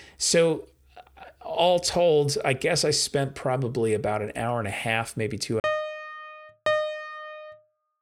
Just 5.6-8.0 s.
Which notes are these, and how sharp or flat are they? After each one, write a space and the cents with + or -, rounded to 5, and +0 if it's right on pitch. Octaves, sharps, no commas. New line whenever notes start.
D#5 -25
D#5 -30